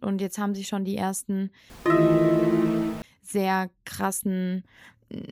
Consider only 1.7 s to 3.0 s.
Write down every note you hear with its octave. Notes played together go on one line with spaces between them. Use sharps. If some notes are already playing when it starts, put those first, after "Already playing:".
D#3 E3 A3 E4 F4 D#5 E5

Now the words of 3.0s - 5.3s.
sehr krassen